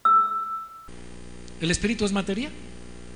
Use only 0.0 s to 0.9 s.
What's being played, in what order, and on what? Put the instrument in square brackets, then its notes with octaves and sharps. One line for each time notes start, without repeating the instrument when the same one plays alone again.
[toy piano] E6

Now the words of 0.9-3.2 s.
¿El espíritu es materia?